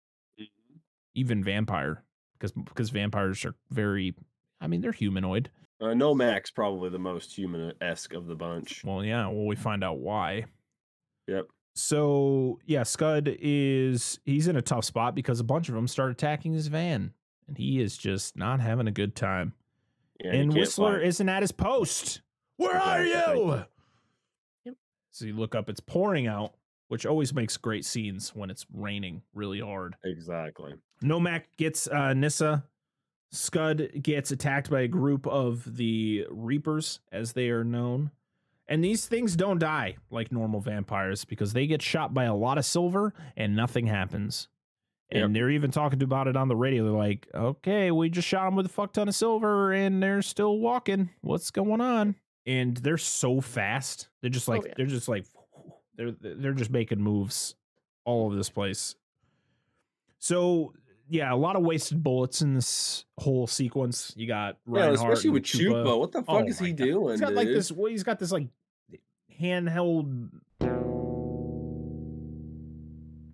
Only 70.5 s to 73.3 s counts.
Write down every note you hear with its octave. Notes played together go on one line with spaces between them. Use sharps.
D#2 B2 F3